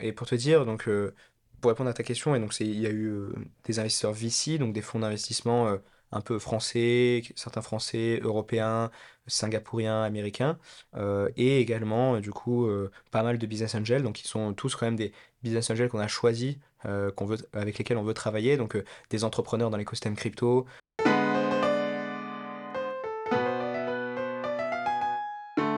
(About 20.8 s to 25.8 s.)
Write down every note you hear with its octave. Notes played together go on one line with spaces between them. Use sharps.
A4
D3 G#3 B3 B4
C5
C5
D5
C5
A4
A4
B2 B3 B4
C5
D5
E5
B4
C5
D5
E5
F5
G#5
G#5
D3 A3